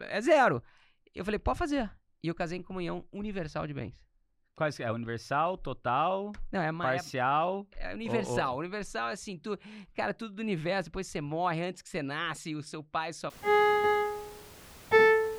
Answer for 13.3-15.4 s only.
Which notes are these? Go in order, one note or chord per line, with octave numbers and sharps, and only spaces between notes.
G#4
A4